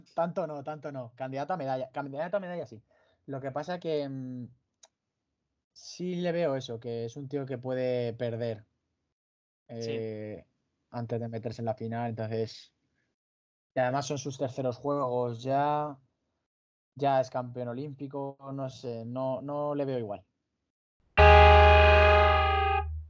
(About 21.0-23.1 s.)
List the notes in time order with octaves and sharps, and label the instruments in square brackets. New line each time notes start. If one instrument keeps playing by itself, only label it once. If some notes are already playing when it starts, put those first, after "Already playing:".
[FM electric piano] D#2 [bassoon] G#3 [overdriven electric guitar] G4 G#4